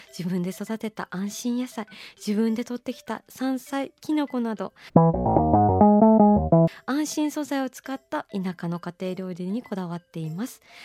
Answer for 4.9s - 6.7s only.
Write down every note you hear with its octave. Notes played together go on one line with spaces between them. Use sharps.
E3
B1
A1
D#2
G#2
F#2
G#3
A3
G#3
D#2
E3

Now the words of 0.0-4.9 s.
自分で育てた安心野菜自分で取ってきた山菜きのこなど